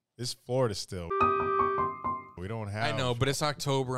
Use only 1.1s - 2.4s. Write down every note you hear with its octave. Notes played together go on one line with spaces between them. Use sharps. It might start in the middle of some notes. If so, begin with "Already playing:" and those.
Already playing: G4
D#6
D6
C#6
C6
C6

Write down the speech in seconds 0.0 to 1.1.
It's Florida still.